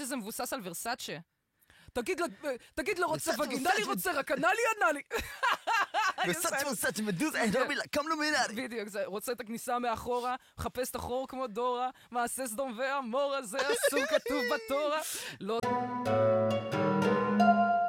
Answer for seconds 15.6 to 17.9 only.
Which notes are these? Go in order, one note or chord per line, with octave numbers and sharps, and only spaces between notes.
B3
A2 F#4
C#5
D3 D#3 G3
G#3 B3 A#4
F5